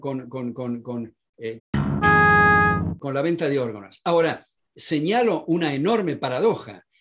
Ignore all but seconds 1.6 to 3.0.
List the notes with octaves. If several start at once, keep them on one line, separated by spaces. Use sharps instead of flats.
G1 C#2
G#1 F2 D#3 G#4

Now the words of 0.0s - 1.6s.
con, eh,